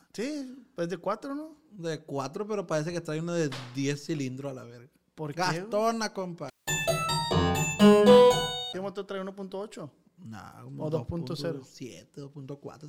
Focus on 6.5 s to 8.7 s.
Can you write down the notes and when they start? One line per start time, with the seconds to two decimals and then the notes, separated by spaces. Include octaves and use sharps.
6.68 A5
6.88 E5
7.09 A#5
7.31 F2
7.55 A5
7.80 G#3
8.07 B3
8.31 F#5